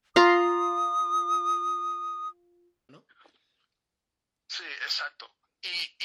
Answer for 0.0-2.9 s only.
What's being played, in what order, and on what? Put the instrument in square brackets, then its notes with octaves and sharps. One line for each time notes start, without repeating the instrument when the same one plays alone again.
[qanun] F4 A#5 C6 [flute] D#6